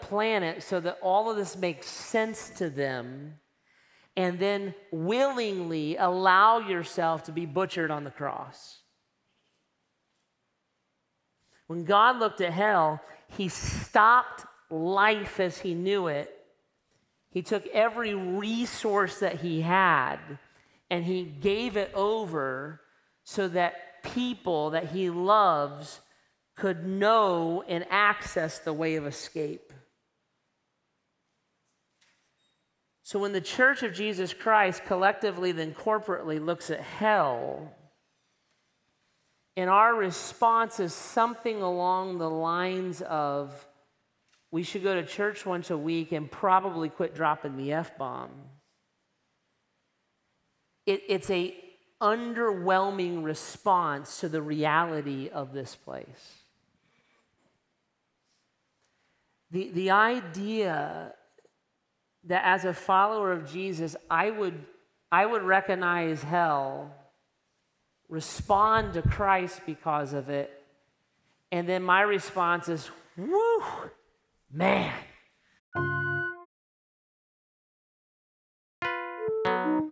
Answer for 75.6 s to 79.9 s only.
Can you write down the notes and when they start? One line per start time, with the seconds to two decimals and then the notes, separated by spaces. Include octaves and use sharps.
75.75 G2 C#3 F4 C6 F#6
78.82 F4 B4
79.18 A4
79.45 F#3 B3
79.63 D#4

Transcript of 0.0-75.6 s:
planet so that all of this makes sense to them, and then willingly allow yourself to be butchered on the cross? When God looked at hell, he stopped life as he knew it. He took every resource that he had and he gave it over so that people that he loves could know and access the way of escape. So when the church of Jesus Christ collectively, then corporately, looks at hell, and our response is something along the lines of, we should go to church once a week and probably quit dropping the F bomb. It, it's a underwhelming response to the reality of this place. The, the idea that as a follower of Jesus, I would, I would recognize hell, respond to Christ because of it, and then my response is, whoo, Man,